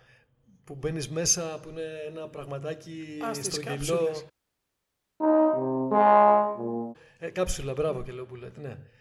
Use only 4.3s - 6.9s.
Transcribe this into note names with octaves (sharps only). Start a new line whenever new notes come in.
D#4
C3
G#3
A#2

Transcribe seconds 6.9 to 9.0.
Ε, κάψουλα, μπράβο και λέω που λέτε, ναι.